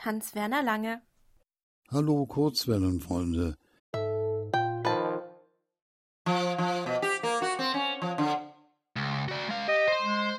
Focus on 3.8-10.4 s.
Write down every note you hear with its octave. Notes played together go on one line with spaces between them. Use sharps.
G#2 A4 E5
A#2 F4 G5
D#3 F3 B4 A5
F3
F3
B2
G4
A#3
F#4
C4
C#4
F3
D3
C#2
F#4 D5
G#3 F5
G4 D#5
C5 C6
G#3